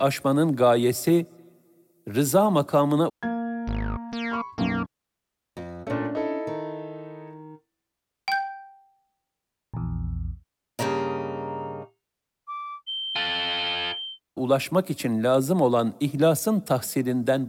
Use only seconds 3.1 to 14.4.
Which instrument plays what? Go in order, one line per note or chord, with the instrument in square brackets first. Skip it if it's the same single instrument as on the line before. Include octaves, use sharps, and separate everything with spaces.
[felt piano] A#3 G#6
[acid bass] G#1
A#3
[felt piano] B5 C#6
[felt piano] B1 F#2 [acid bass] A#3
[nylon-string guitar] F2
[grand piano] A#2 A3 [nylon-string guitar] C#4 D4
[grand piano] D#4 E4 A4
[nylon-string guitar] D#3
[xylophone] G5 G6
[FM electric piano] A#1 E2
[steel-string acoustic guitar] G2 A#2 C#3 A#3 D#4
[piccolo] D6
G7
[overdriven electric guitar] F4 A4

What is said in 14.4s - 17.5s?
ulaşmak için lazım olan ihlasın tahsilinden